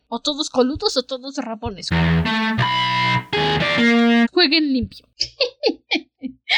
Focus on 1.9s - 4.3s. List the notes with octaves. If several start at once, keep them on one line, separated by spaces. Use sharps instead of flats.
E2
A3
B1 B5
D#2 G#4
E3 D5
A#3